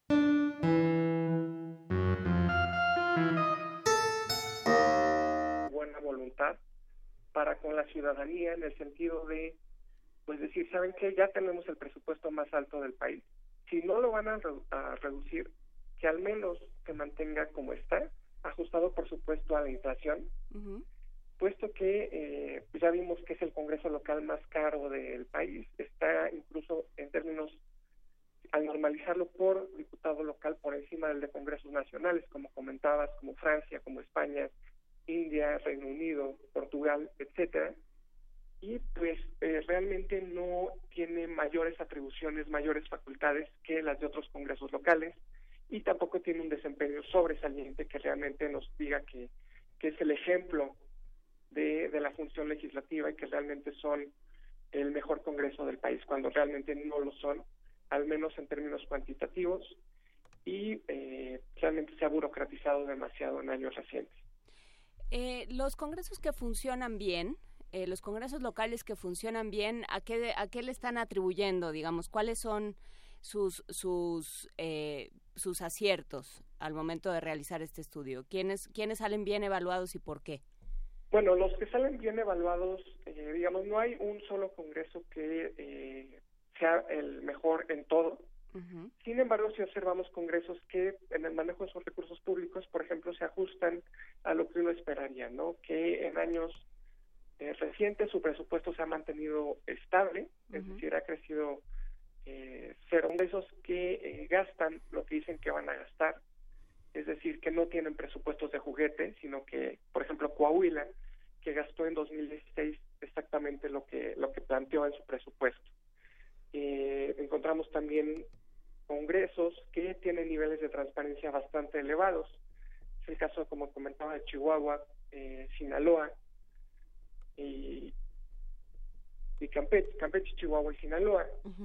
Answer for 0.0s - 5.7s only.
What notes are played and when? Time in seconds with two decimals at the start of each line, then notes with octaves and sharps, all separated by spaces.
0.10 D4
0.63 E3
1.90 F#2
2.25 F2
2.49 F5
2.73 F5
2.96 F4
3.16 E3
3.37 D#5
3.86 A4
4.30 F#5
4.66 D#2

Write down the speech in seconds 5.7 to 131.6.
buena voluntad, para con la ciudadanía, en el sentido de, pues decir, ¿saben qué? Ya tenemos el presupuesto más alto del país. Si no lo van a, redu- a reducir, que al menos se mantenga como está, ajustado, por supuesto, a la inflación, puesto que eh, pues ya vimos que es el Congreso local más caro del país, está incluso en términos, al normalizarlo por diputado local por encima del de congresos nacionales, como comentabas, como Francia, como España, India, Reino Unido, Portugal, etcétera, y pues eh, realmente no tiene mayores atribuciones, mayores facultades que las de otros congresos locales y tampoco tiene un desempeño sobresaliente que realmente nos diga que, que es el ejemplo de, la función legislativa y que realmente son el mejor Congreso del país, cuando realmente no lo son, al menos en términos cuantitativos, y eh, realmente se ha burocratizado demasiado en años recientes. Eh, los congresos que funcionan bien, eh, los congresos locales que funcionan bien, ¿a qué, ¿a qué le están atribuyendo, digamos? ¿Cuáles son sus, sus, eh, sus aciertos al momento de realizar este estudio? ¿Quiénes, ¿Quiénes salen bien evaluados y por qué? Bueno, los que salen bien evaluados, eh, digamos, no hay un solo congreso que eh, sea el mejor en todo. Sin embargo, si observamos congresos que en el manejo de sus recursos públicos, por ejemplo, se ajustan a lo que uno esperaría, ¿no? Que en años eh, recientes su presupuesto se ha mantenido estable, es decir, ha crecido eh, cero. Congresos que eh, gastan lo que dicen que van a gastar, es decir, que no tienen presupuestos de juguete, sino que, por ejemplo, Coahuila, que gastó en 2016 exactamente lo que lo que planteó en su presupuesto. Eh, encontramos también congresos que tienen niveles de transparencia bastante elevados. Es el caso, como comentaba, de Chihuahua, eh, Sinaloa y, Campeche, Campeche, Chihuahua y Sinaloa